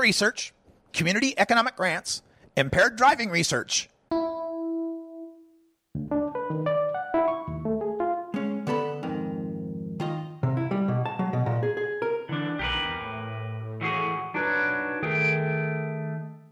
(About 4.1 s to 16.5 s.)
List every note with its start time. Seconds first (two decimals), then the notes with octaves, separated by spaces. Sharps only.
4.11 E4
5.95 D2
6.11 D4
6.35 B4
6.50 D#3
6.66 D5
6.94 F#5
7.14 E4
7.28 C#6
7.48 D#2
7.65 A3
7.81 G#4
8.00 F4
8.34 G#3 C#4
8.67 D3 B3 A4 B5
9.03 F2 G#2 D#3
10.00 D#3 F4 D#5
10.43 C3
10.57 E4
10.71 G3
10.88 B2
11.06 A5
11.19 F#3
11.33 B2
11.46 A#2
11.63 G#4
11.77 G#4
12.02 A#4
12.29 D3 E3 D4
12.59 B1 G4 A#4 B4
12.84 E2
13.00 A2
13.81 E3 F#4 G#4
14.34 D4 D#4 F#4 B4 C#5
15.02 D#3 A3 G#4 G5